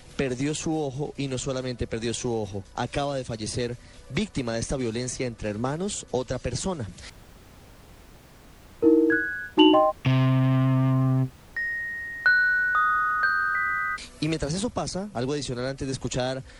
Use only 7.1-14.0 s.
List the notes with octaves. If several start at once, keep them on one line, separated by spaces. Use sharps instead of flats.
D#4 E4 A#4
F#6 G#6
D4 D#4 F#4 A5 F7 F#7
D#5 G5 C6
C3
A#6
F#6
D#6
G6
B6